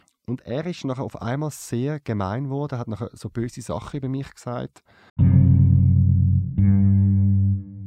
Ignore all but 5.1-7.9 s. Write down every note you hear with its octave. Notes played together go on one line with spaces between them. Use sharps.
F#1 F#2 C3 F3
G2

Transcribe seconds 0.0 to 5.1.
Und er ist nachher auf einmal sehr gemein geworden, hat nachher so böse Sachen über mich gesagt.